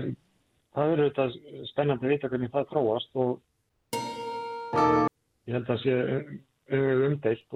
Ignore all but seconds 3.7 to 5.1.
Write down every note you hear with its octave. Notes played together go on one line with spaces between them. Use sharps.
A#4
E1 A#3 D#4 A4 A5 D6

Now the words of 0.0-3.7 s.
er það er þetta spennandi að vita hvernig það þróast og